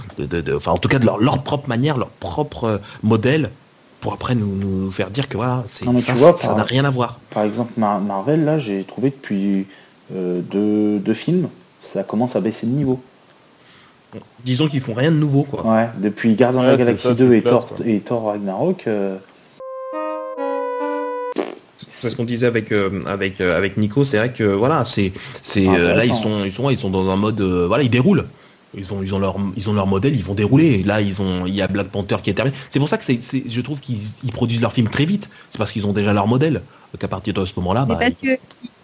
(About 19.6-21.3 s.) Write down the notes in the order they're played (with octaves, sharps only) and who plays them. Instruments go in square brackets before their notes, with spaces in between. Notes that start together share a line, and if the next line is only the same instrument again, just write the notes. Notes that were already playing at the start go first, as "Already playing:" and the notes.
Already playing: [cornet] C5
[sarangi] D#4
[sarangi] C#4 [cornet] B4
[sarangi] D4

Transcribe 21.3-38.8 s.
C'est ce qu'on disait avec euh, avec euh, avec Nico, c'est vrai que voilà, c'est c'est Ah, euh, là ils sont ils sont ils sont dans un mode euh, voilà, ils déroulent. Ils ont ils ont leur ils ont leur modèle, ils vont dérouler. Et là ils ont il y a Black Panther qui est terminé. C'est pour ça que c'est je trouve qu'ils ils produisent leurs films très vite. C'est parce qu'ils ont déjà leur modèle. Donc à partir de ce moment-là, bah, parce que